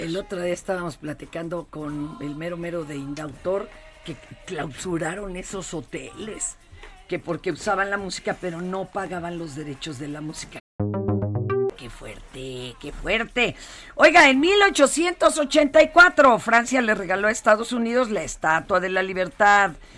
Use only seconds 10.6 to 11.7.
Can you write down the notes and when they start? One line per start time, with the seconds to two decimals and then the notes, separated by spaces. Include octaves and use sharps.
10.80 G#2
10.94 G3
11.08 G#2
11.22 G#2
11.35 B2
11.50 G4